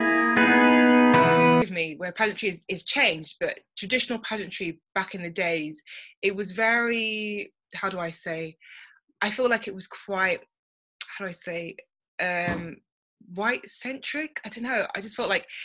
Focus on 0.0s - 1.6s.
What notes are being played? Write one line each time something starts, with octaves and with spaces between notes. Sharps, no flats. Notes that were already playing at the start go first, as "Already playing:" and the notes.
Already playing: A#3 E4 G#4
B3 D#4 G#4 B4
E3 B3 E4 B4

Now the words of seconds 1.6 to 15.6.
with me where pageantry is, is changed, but traditional pageantry back in the days, it was very, how do I say, I feel like it was quite, how do I say, um, white centric. I don't know. I just felt like